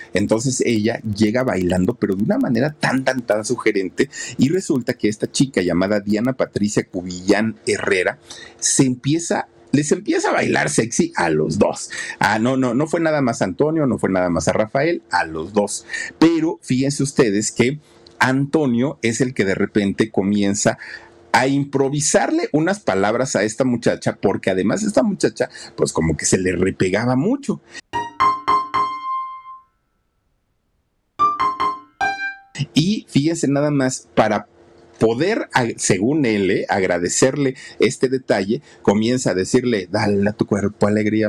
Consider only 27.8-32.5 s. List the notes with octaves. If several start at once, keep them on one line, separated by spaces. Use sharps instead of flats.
A#5
C6
C6
C6
D6
C6
C6
G5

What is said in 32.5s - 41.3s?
Y fíjense nada más, para poder, según él, eh, agradecerle este detalle, comienza a decirle, dale a tu cuerpo alegría,